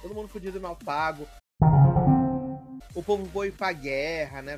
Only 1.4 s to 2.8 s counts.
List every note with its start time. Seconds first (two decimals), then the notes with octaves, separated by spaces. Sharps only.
1.62 D#3
1.73 C#3
1.84 F3
1.96 D3
2.07 C4